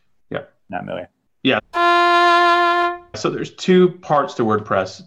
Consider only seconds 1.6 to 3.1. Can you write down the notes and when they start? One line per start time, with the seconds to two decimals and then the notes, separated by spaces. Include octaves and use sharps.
1.77 F4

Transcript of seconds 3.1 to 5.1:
So there's two parts to WordPress.